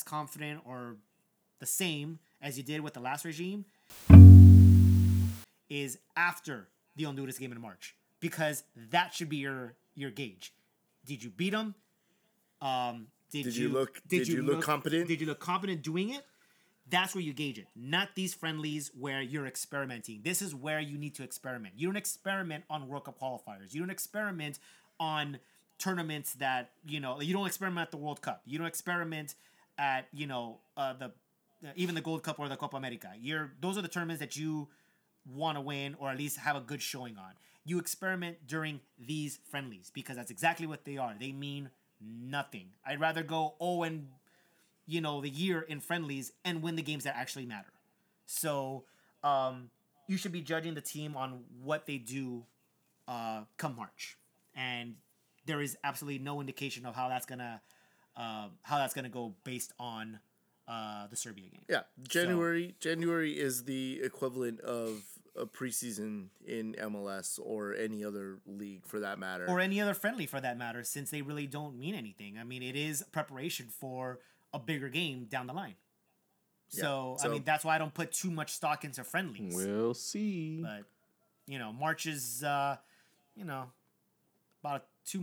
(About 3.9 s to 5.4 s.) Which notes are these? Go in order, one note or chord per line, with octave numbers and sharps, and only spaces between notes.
F#2 A#3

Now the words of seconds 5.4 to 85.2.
is after the Honduras game in March because that should be your your gauge. Did you beat them? Um, did, Did you look- did you look competent? Did you look competent doing it? That's where you gauge it, not these friendlies where you're experimenting. This is where you need to experiment. You don't experiment on World Cup qualifiers. You don't experiment on tournaments that you know. You don't experiment at the World Cup. You don't experiment at you know uh, the uh, even the Gold Cup or the Copa America. You're those are the tournaments that you want to win or at least have a good showing on. You experiment during these friendlies because that's exactly what they are. They mean nothing. I'd rather go 0 and you know the year in friendlies and win the games that actually matter. So um, you should be judging the team on what they do uh, come March, and there is absolutely no indication of how that's gonna uh, how that's gonna go based on uh, the Serbia game. Yeah, January. January is the equivalent of a preseason in MLS or any other league for that matter. or any other friendly for that matter, since they really don't mean anything. I mean, it is preparation for a bigger game down the line. So, I mean, that's why I don't put too much stock into friendlies. We'll see. But you know, March is uh, you know about two